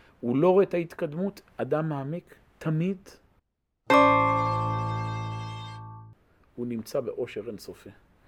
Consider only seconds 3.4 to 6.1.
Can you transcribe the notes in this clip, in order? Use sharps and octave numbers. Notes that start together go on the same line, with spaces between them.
A1 C#4 C5 D5 A5 C#6 D6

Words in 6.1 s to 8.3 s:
הוא נמצא באושר אינסופי.